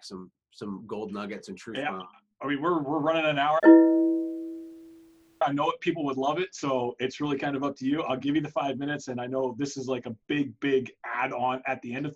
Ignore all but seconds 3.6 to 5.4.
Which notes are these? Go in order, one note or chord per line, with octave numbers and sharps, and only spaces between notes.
E4 B4 D#5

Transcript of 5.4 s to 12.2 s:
I know people would love it. So it's really kind of up to you. I'll give you the five minutes. And I know this is like a big, big add on at the end of